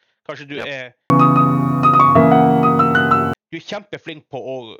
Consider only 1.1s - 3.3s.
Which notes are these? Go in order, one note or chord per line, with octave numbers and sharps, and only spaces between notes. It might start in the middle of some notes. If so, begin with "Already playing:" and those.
Already playing: C#3 E3 B3 C#6
D#6
D#6
D#6
D#6
C#6
C#3 E3 A#3 E5
F#5
D#6
E6
F#6
E6